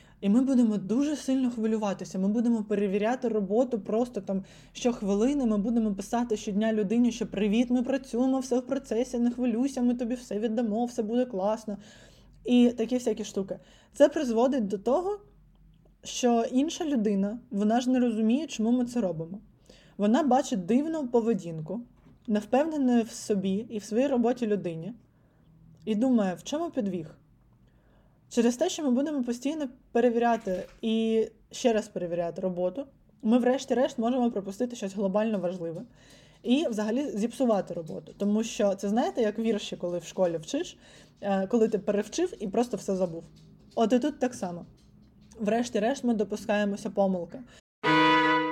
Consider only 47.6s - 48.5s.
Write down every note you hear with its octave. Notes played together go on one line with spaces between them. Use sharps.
D#3 B4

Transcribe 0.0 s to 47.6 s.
І ми будемо дуже сильно хвилюватися. Ми будемо перевіряти роботу просто там щохвилини. Ми будемо писати щодня людині, що привіт, ми працюємо, все в процесі, не хвилюйся, ми тобі все віддамо, все буде класно. І такі всякі штуки. Це призводить до того, що інша людина, вона ж не розуміє, чому ми це робимо. Вона бачить дивну поведінку, невпевненої в собі і в своїй роботі людині, і думає, в чому підвіг. Через те, що ми будемо постійно перевіряти і ще раз перевіряти роботу, ми, врешті-решт, можемо пропустити щось глобально важливе і взагалі зіпсувати роботу. Тому що це знаєте, як вірші, коли в школі вчиш, е, коли ти перевчив і просто все забув. От і тут так само. Врешті-решт, ми допускаємося помилки.